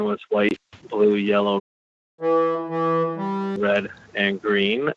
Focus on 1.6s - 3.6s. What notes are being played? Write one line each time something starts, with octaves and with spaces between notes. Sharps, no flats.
E3
E3
G3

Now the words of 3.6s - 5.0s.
red, and green,